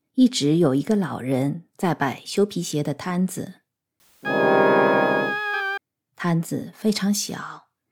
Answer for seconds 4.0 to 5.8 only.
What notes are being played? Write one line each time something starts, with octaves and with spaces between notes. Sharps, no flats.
C#2 C3 D#3 G3 G#4 G#5
G4 G5